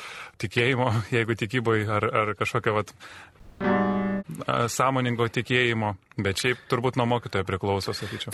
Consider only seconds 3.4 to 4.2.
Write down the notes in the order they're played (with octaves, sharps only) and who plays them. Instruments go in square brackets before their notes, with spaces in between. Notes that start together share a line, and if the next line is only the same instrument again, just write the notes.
[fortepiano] G#2 B2 [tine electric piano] G3 D5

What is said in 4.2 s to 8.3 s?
sąmoningo tikėjimo, bet šiaip turbūt nuo mokytojo priklauso, sakyčiau.